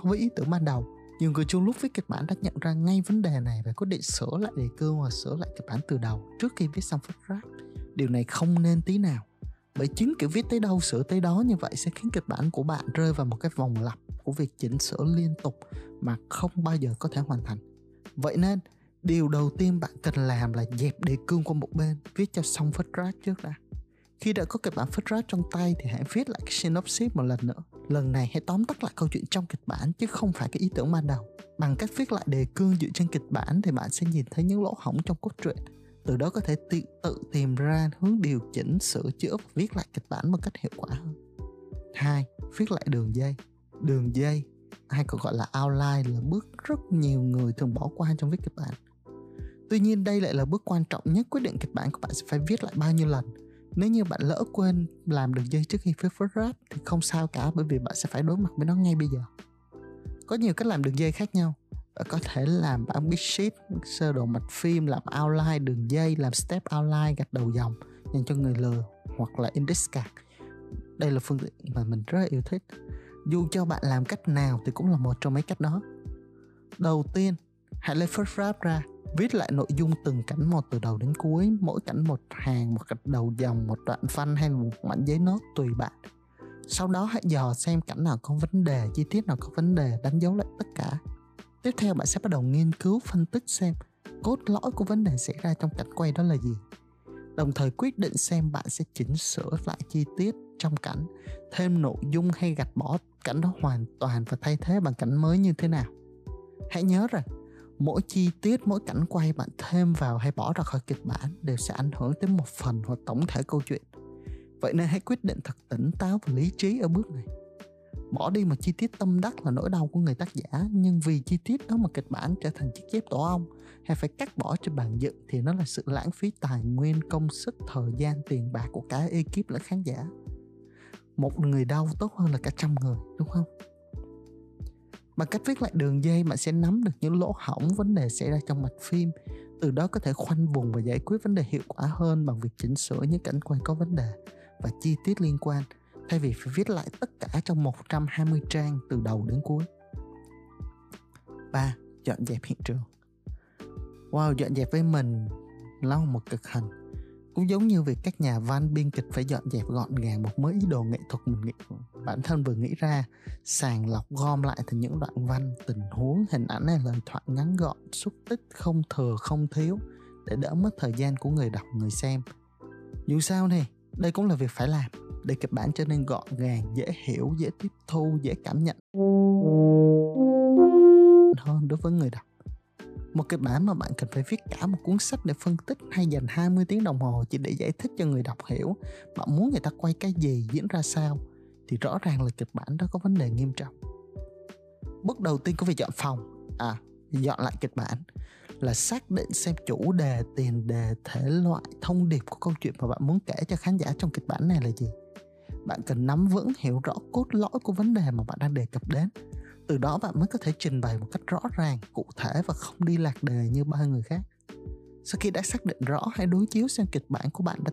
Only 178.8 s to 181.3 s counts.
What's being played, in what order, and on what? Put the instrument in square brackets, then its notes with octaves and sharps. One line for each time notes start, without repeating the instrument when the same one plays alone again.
[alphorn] G3
D#3
C4
F4